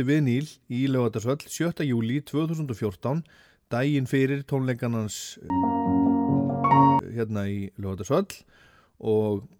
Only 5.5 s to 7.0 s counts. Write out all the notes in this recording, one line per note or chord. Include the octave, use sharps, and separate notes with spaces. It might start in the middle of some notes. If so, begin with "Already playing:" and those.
Already playing: F#2 A#5
A#3
F#2
A#3
F#1
A#3
C#6
C#3 A#5